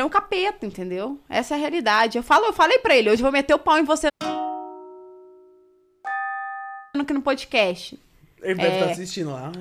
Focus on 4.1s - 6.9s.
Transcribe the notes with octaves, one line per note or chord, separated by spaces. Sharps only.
D#4 F#4 E6
G5 D#6 A6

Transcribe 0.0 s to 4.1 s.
é um capeta, entendeu? Essa é a realidade. Eu, falo, eu falei pra ele: hoje eu vou meter o pau em você